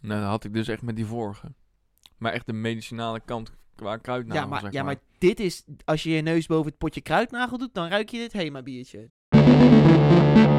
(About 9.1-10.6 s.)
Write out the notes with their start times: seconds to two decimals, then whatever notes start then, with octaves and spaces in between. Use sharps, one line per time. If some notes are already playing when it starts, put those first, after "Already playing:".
9.34 D2 D3 A3
9.47 B3
9.60 B3
9.72 A3
9.85 E3
10.10 F3
10.36 A3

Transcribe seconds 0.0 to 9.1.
Nou, dat had ik dus echt met die vorige. Maar echt de medicinale kant qua kruidnagel, ja, maar, zeg ja, maar dit is... Als je je neus boven het potje kruidnagel doet, dan ruik je dit Hema biertje.